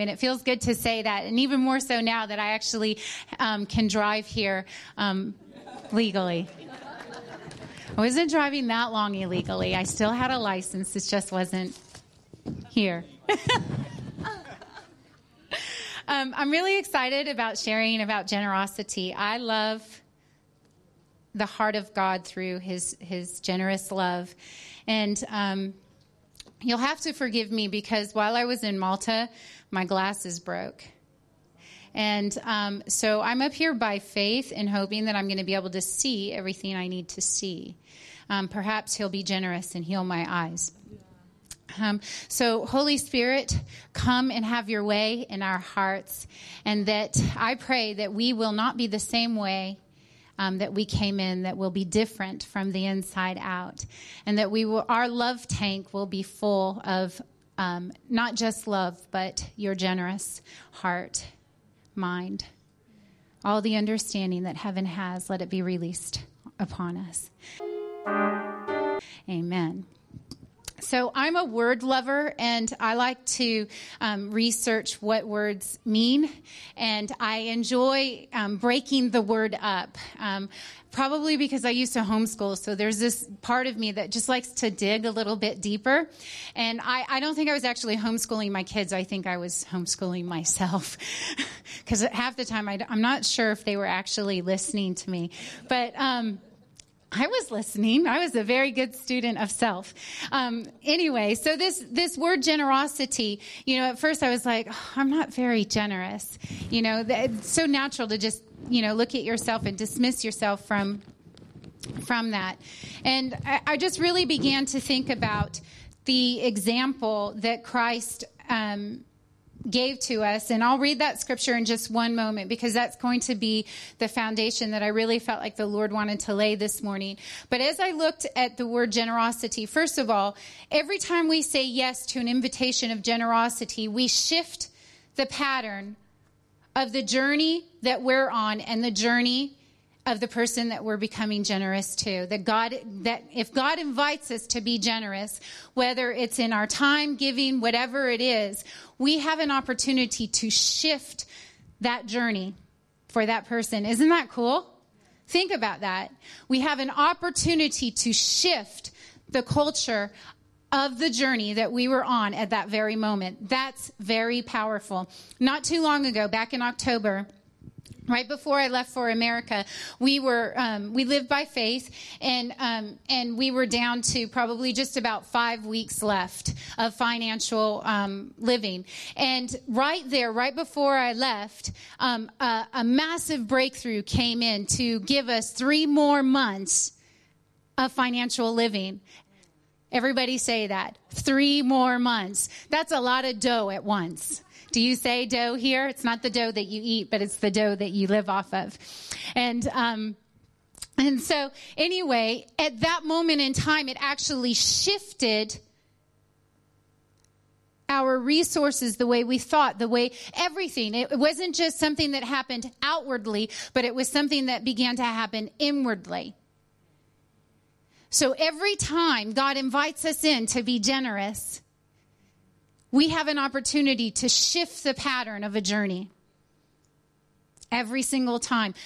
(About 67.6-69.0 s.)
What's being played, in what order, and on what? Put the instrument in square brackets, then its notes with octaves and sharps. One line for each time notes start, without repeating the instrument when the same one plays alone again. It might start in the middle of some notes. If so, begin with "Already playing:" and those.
Already playing: [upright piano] F4 G#4
[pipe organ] G#3 D4 G4
[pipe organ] D4 [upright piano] D#4 G4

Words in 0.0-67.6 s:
and it feels good to say that, and even more so now that I actually um, can drive here um, legally. I wasn't driving that long illegally. I still had a license. It just wasn't here. um, I'm really excited about sharing about generosity. I love the heart of God through His His generous love, and um, you'll have to forgive me because while I was in Malta, my glasses broke. And um, so I'm up here by faith and hoping that I'm going to be able to see everything I need to see. Um, perhaps He'll be generous and heal my eyes. Um, so, Holy Spirit, come and have your way in our hearts. And that I pray that we will not be the same way um, that we came in, that will be different from the inside out. And that we will, our love tank will be full of um, not just love, but your generous heart mind. All the understanding that heaven has, let it be released upon us.